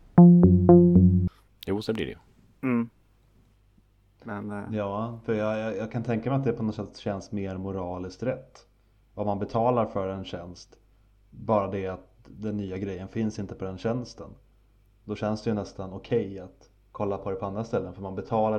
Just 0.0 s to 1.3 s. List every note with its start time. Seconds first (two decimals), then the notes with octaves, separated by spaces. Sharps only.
0.18 F3
0.43 F#2
0.69 F3
0.96 F#2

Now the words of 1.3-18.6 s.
Jo, så blir det ju. Mm. Men eh, Ja, för jag, jag, jag kan tänka mig att det på något sätt känns mer moraliskt rätt. Om man betalar för en tjänst. Bara det att den nya grejen finns inte på den tjänsten. Då känns det ju nästan okej att kolla på det på andra ställen. För man betalar